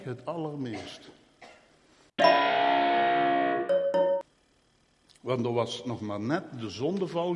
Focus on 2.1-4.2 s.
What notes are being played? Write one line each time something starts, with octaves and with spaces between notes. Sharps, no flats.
F4 G#4 D5 E5 B5
C#5
E4 C#5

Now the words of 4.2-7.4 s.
Want er was nog maar net de zondeval